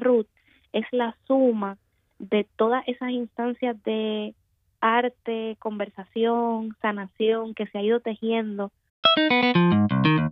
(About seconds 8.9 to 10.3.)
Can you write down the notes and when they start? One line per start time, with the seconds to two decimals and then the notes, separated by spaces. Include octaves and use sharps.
9.05 E5
9.17 D#4
9.30 B3
9.43 B3
9.55 F3
9.72 G#2
9.91 C2
10.05 D#3
10.18 D#2